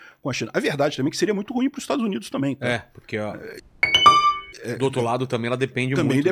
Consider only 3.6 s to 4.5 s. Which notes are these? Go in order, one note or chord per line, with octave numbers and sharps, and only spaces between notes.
C#7
F#7
D6